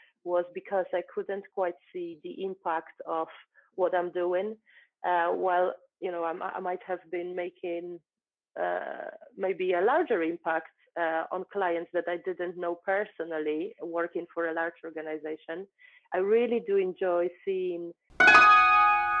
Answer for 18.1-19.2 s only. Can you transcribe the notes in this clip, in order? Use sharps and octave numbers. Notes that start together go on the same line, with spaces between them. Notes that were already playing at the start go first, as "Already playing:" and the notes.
F#5
G#5
D#6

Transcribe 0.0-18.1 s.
was because I couldn't quite see the impact of what I'm doing. Uh, while you know I'm, i might have been making maybe a larger impact uh, on clients that I didn't know personally working for a large organization. I really do enjoy seeing